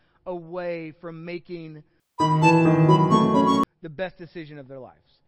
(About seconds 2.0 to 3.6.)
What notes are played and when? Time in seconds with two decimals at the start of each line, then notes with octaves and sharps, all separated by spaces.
2.19 D#3 B5
2.42 E3 A5
2.65 D#3
2.88 F#3 B5
3.10 A3 C#6
3.34 C#4 B5
3.46 C#6